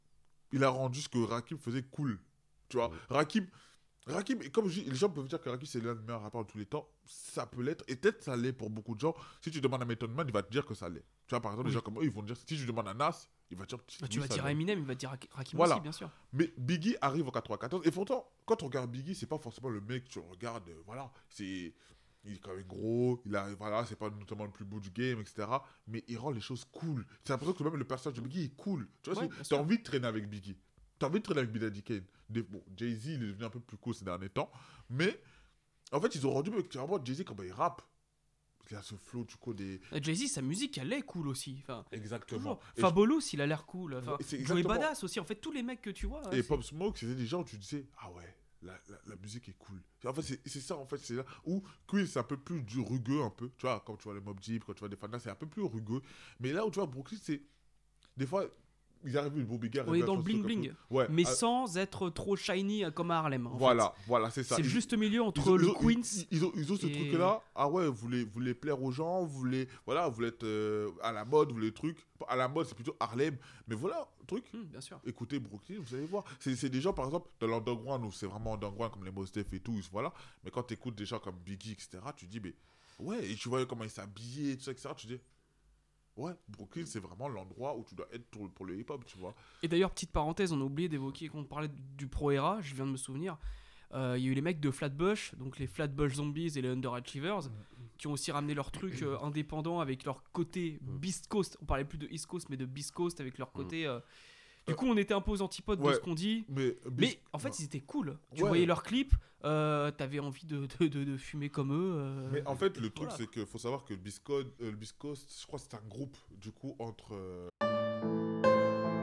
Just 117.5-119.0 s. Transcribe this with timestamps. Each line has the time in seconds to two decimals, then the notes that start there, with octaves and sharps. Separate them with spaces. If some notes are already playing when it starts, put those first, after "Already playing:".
117.61 A2 D5
118.02 E3 A3 E4
118.44 A2 C5
118.84 E3 A3 E4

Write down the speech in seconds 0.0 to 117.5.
il a rendu ce que Rakim faisait cool. Tu vois, Rakim, Rakim, et comme je dis, les gens peuvent dire que Rakim c'est l'un des meilleurs rappeurs de tous les temps. Ça peut l'être, et peut-être ça l'est pour beaucoup de gens. Si tu demandes à Method Man, il va te dire que ça l'est. Tu vois, par exemple, les gens comme eux, ils vont dire, si tu demandes à Nas, il va te dire. Bah, tu vas dire l'est. Eminem, il va dire Rak- Rakim Voilà. aussi, bien sûr. Mais Biggie arrive en 94. Et pourtant, quand on regarde Biggie, c'est pas forcément le mec, tu regardes, euh, voilà, c'est. Il est quand même gros, il a, voilà, c'est pas notamment le plus beau du game, etc. Mais il rend les choses cool. C'est l'impression que même le personnage de Biggie est cool. Tu vois, Ouais, t'as envie de traîner avec Biggie. T'as envie de traîner avec Big Daddy Kane. Des- Bon, Jay-Z, il est devenu un peu plus cool ces derniers temps. Mais, en fait, ils ont rendu, mais clairement, Jay-Z, comment il rappe? Il a ce flow, du coup, des. Jay-Z, sa musique, elle est cool aussi. Enfin, Exactement. Fabolous, il a l'air cool. Enfin, Joey. Badass aussi. En fait, tous les mecs que tu vois. Et Pop Smoke, c'était des gens où tu disais, ah ouais, la, la, musique est cool. En fait, c'est c'est ça, en fait, c'est là où Queen, c'est un peu plus du rugueux, un peu. Tu vois, quand tu vois les Mob Deep, quand tu vois des Fanta, c'est un peu plus rugueux. Mais là où tu vois Brooklyn, c'est. Des fois, ils arrivent, le beau On est dans le bling bling. Ouais. mais ah, sans être trop shiny euh, comme à Harlem. en Voilà, fait. voilà, c'est ça. C'est juste milieu entre ont- le ont- Queens. Ils, ils ont, ils ce truc-là. Ah ouais, vous voulez, vous voulez plaire aux gens, vous voulez, voilà, vous voulez être euh, à la mode, vous voulez le truc. À la mode, c'est plutôt Harlem. Mais voilà, truc. Hmm, bien sûr. écoutez Brooklyn, vous allez voir. C'est des gens, par exemple, dans l'underground, où c'est vraiment underground, comme les Mos Def et tout, voilà. Mais quand tu écoutes des gens comme Biggie, etc., tu dis, mais ouais, et tu vois comment ils s'habillaient, tout ça, etc., tu dis, ouais, Brooklyn, c'est vraiment l'endroit où tu dois être pour, pour le hip-hop, tu vois. Et d'ailleurs, petite parenthèse, on a oublié d'évoquer, quand on parlait du Pro Era, je viens de me souvenir, euh, il y a eu les mecs de Flatbush, donc les Flatbush Zombies et les Underachievers, qui ont aussi ramené leur truc euh, indépendant avec leur côté Beast Coast. On parlait plus de East Coast, mais de Beast Coast avec leur côté. euh, Du coup, on était un peu aux antipodes de ce qu'on dit. Mais, Mais en fait, ils étaient cool. Tu Ouais. voyais leurs clips, euh, t'avais envie de, de, de- de fumer comme eux. euh, Mais en fait, le truc, c'est qu'il faut savoir que le Biscoast, euh, le Biscoast, je crois que c'est un groupe, du coup, entre